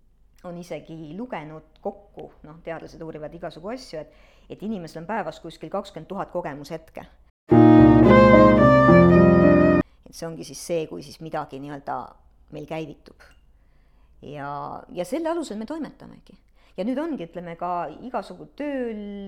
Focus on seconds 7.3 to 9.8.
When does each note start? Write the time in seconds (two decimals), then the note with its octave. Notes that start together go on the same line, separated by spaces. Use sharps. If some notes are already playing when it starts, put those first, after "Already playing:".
7.50 A#2 D#4
7.78 C2
8.06 G#3 C5
8.33 D#4
8.61 C3 D5
8.88 F2
9.15 G3 D#5
9.43 D4